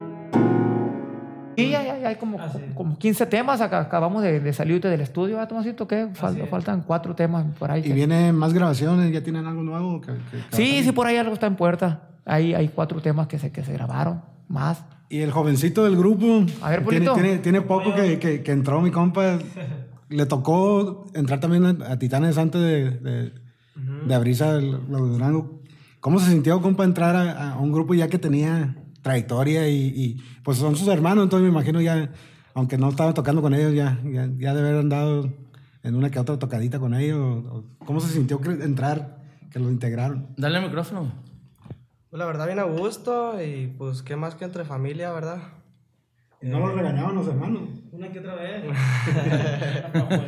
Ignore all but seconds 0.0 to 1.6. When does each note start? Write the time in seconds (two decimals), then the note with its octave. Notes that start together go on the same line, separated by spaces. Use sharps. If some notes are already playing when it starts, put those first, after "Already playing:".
Already playing: E3 G#3 E4
0.33 A#2 C#3 E3 G#3 B3 D#4 F#4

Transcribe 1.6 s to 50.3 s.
Sí, ya, ya, ya hay como, como 15 temas. Acá- acabamos de, de salir del estudio, ¿verdad, Tomasito? ¿Qué? Fal- faltan cuatro temas por ahí. Y que- vienen más grabaciones, ya tienen algo nuevo. Que, que- Sí, sí, por ahí algo está en puerta. Ahí hay cuatro temas que se, que se grabaron, más. Y el jovencito del grupo. A ver, tiene, tiene, tiene poco que, que- que entró mi compa. Le tocó entrar también a, a Titanes antes de, de, de abrirse el- lo de Durango. ¿Cómo se sintió, compa, entrar a, a un grupo ya que tenía trayectoria y, y, pues son sus hermanos? Entonces me imagino ya, aunque no estaba tocando con ellos, ya, ya, ya de haber andado en una que otra tocadita con ellos. o- ¿Cómo se sintió entrar, que lo integraron? Dale el micrófono. Pues la verdad, bien a gusto y pues qué más que entre familia, ¿verdad? Y no lo regañaban los hermanos. Una que otra vez.